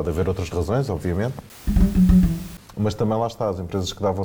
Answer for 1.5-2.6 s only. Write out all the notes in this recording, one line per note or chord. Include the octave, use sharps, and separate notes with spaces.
G#3
F#3
G3
F#3
F#3
E3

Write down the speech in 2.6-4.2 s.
mas também lá está, as empresas que davam